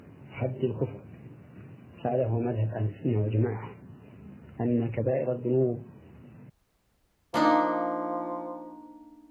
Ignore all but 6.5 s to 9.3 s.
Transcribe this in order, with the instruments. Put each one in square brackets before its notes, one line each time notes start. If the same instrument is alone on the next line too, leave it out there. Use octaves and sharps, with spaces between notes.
[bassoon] F3 [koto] A#3 D4 D#4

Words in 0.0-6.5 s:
حد الكفر. هذا هو مذهب أهل السنة والجماعة أن كبائر الذنوب